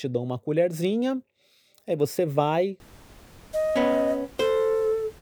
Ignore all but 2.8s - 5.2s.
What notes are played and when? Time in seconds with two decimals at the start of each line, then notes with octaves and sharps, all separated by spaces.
3.54 D#5
3.76 B3 C#4
4.39 A4 C5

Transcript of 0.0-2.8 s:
te dão uma colherzinha, aí você vai